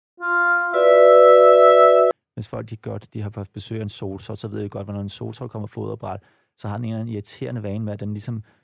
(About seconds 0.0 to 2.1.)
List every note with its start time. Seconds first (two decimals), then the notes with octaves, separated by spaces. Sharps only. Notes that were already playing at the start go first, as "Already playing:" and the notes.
0.20 F4
0.74 F#4 B4 D5 E5